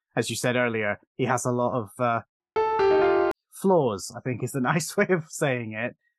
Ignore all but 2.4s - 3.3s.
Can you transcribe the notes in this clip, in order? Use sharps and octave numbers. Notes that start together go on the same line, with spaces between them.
A4
G4
D#4
F4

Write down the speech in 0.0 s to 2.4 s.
as you said earlier, he has a lot of uh,